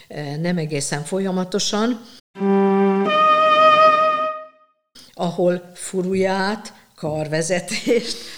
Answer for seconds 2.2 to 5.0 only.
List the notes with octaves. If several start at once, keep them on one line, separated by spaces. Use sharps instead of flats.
G3
D#5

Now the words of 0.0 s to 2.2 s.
nem egészen folyamatosan,